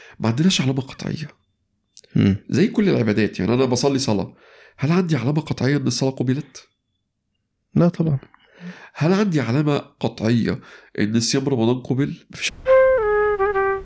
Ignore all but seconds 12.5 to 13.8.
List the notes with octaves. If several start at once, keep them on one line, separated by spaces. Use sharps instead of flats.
C5
A4
G#4
G4
G#4
G4